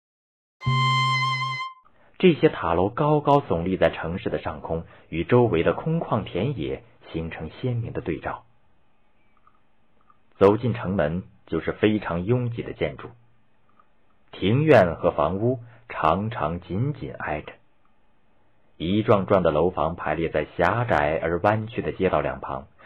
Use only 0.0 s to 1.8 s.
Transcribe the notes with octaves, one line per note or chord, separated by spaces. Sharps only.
C3 A#3 C6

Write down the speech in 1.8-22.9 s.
这些塔楼高高耸立在城市的上空，与周围的空旷田野形成鲜明的对照。走进城门，就是非常拥挤的建筑，庭院和房屋常常紧紧挨着，一幢幢的楼房排列在狭窄而弯曲的街道两旁，